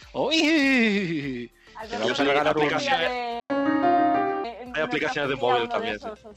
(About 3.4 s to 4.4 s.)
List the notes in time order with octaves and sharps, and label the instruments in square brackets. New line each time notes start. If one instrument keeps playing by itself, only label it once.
[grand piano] C#4
D#4
F4
D#4
G4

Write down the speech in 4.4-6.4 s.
hay aplicaciones de móvil también.